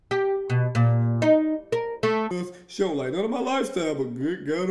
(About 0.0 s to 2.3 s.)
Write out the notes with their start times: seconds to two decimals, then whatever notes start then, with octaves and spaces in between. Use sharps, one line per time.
0.11 G4
0.50 B2
0.75 A#2
1.22 D#4
1.72 A#4
2.03 A3